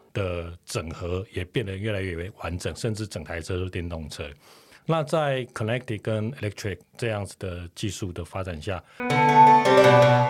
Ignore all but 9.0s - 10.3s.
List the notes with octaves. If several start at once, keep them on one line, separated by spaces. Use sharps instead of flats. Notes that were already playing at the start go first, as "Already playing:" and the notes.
Already playing: B3
D3
A3
A3
G3 C4
D4
B2
B2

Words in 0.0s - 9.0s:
的整合也变得越来越完整，甚至整台车都是电动车。那在 connected 跟 electric 这样子的技术的发展下，